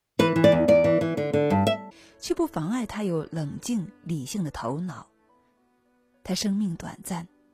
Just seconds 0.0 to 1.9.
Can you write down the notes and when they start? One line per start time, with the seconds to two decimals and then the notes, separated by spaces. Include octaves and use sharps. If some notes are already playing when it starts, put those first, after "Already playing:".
0.19 E3 B4
0.36 E3
0.44 D5
0.52 E2
0.68 E2 D5
0.84 E3
1.01 E3
1.17 D3
1.33 D3
1.50 G2
1.67 E5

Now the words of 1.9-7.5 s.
却不妨碍他有冷静理性的头脑。他生命短暂，